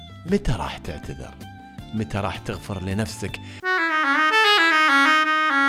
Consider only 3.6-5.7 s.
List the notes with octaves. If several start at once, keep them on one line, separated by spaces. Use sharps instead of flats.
F#4
E4
D#4
C#4
D#4
A4
G#4
E4
D#4
C#4
D#4
D#4
C#4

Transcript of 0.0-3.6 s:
متى راح تعتذر؟ متى راح تغفر لنفسك